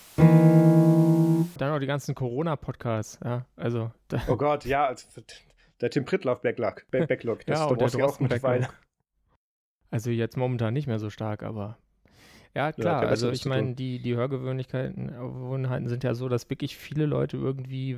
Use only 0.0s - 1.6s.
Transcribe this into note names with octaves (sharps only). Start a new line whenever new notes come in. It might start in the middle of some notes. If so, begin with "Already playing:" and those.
D#3 E3 A#3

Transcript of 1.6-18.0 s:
Dann auch die ganzen Corona-Podcasts, ja, also. Oh Gott, ja, also, der Tim Prittlaff Backlog, Backlog, das ja, dauert ja auch Weile. Also jetzt momentan nicht mehr so stark, aber Ja, klar. Ja, also ich meine, die, die Hörgewohnheiten sind ja so, dass wirklich viele Leute irgendwie,